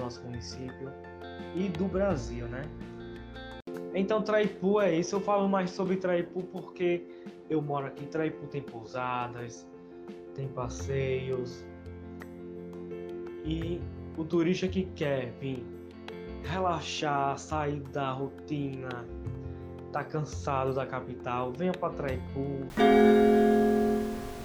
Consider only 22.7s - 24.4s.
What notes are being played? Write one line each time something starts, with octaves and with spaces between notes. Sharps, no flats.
A3 C4 F#4 G#4 F5 G#6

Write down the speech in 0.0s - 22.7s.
nosso município e do Brasil, né? Então Traipu é isso. Eu falo mais sobre Traipu porque eu moro aqui. Traipu tem pousadas, tem passeios e o turista que quer vir relaxar, sair da rotina, tá cansado da capital, venha para Traipu,